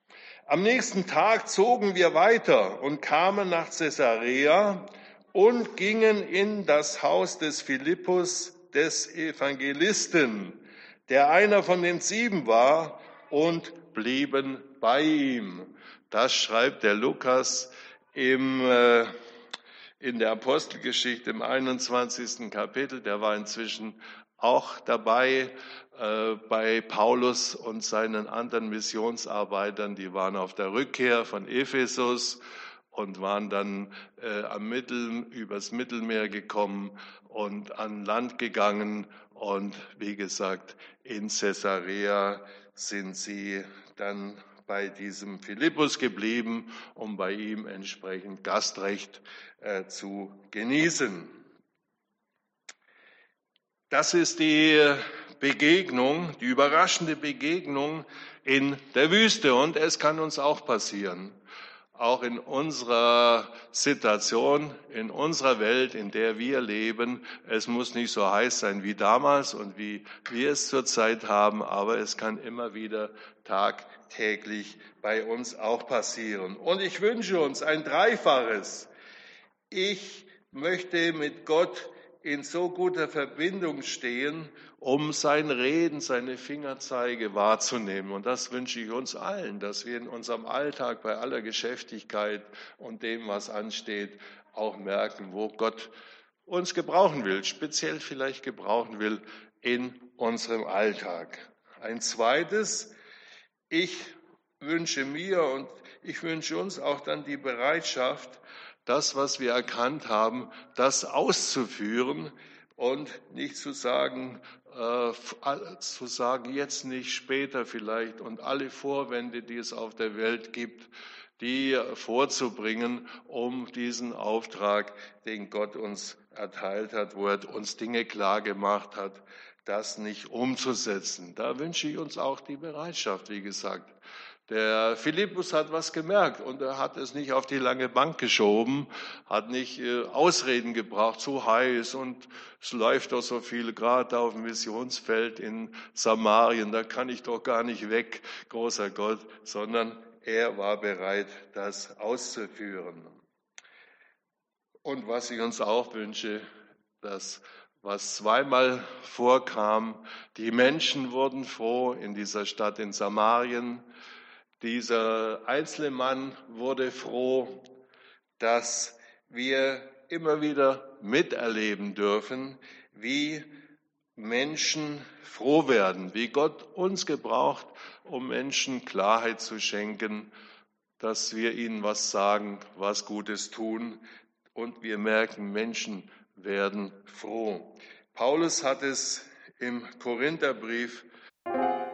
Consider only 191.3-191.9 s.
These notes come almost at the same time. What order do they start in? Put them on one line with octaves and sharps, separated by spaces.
F4 G4 C4 G#4 F#5